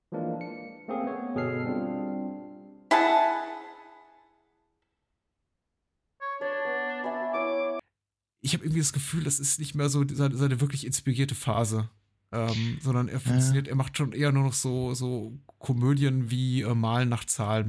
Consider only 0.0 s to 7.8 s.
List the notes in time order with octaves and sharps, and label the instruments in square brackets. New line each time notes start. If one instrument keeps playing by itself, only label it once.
[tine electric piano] E3 F3 G#3 A#3 D4
C#7
A3 A#3 C4 C#4 G#4
B3 C#5
G1 B2 G#4 A4 F6 C7
G3 C4 D4 F4
[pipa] E4 G#4 F#5 A5
[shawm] C#5
[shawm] D4 [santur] C#5
[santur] B3
E5 G#5 B5
[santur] E4 C#5 C#6 [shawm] D6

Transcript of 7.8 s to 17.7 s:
Ich habe irgendwie das Gefühl, das ist nicht mehr so seine, seine wirklich inspirierte Phase ähm, sondern er funktioniert, ja. er macht schon eher nur noch so, so Komödien wie äh, Malen nach Zahlen.